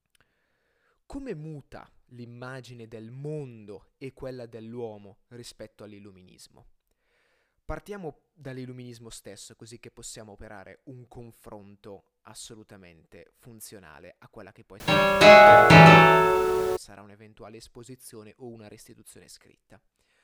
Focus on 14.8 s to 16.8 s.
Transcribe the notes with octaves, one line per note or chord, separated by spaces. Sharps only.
G3 C#5
G#3 F#4 G#4 E5 F#5
A#2
E3 F#3 G3 G4 A4
F#3 A4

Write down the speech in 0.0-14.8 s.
Come muta l'immagine del mondo e quella dell'uomo rispetto all'illuminismo? Partiamo dall'illuminismo stesso, così che possiamo operare un confronto assolutamente funzionale a quella che poi